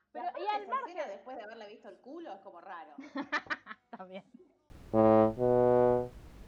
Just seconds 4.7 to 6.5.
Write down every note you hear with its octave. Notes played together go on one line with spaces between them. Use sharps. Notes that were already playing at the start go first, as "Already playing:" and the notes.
A2
B2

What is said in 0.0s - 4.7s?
pero, y al margen, después de haberle visto el culo es como raro. También.